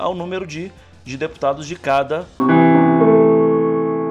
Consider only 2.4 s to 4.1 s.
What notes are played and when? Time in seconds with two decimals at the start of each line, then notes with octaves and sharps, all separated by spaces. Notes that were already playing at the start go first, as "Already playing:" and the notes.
Already playing: C3 C#6
2.49 E3
2.75 C3
3.00 A3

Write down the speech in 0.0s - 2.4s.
ao número de, de deputados de cada